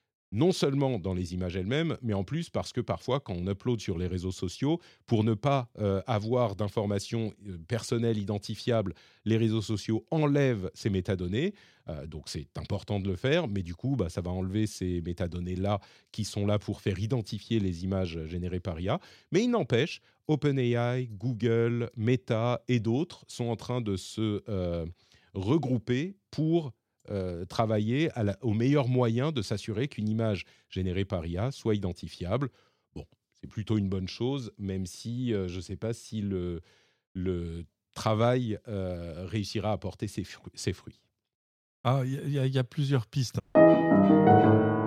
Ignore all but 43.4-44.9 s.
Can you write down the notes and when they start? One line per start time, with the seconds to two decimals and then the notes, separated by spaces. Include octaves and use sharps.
43.55 E3 D#5
43.74 E3
43.91 G2
44.09 D#3
44.26 A2 F#5
44.43 A2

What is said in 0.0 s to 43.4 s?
non seulement dans les images elles-mêmes, mais en plus parce que parfois, quand on upload sur les réseaux sociaux, pour ne pas euh, avoir d'informations personnelles identifiables, les réseaux sociaux enlèvent ces métadonnées. donc c'est important de le faire, mais du coup, bah, ça va enlever ces métadonnées-là qui sont là pour faire identifier les images générées par IA. Mais il n'empêche, OpenAI, Google, Meta et d'autres sont en train de se euh, regrouper pour euh, travailler au meilleur moyen de s'assurer qu'une image générée par IA soit identifiable. Bon, c'est plutôt une bonne chose, même si euh, je ne sais pas si le, travail réussira à porter ses, fruits. Ah, il y, a plusieurs pistes.